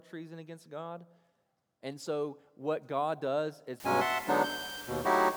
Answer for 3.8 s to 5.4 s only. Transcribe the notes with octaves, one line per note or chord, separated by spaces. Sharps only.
G2 B2 F#3 G#3 C#4 G#5
E5 F#5 A5 C6
D3 F#3 G#3 B3 D4 D#4
G6
D#2 B2
F#3 A3 D#4 E4 F#4 G4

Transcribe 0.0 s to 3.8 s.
treason against God. And so, what God does is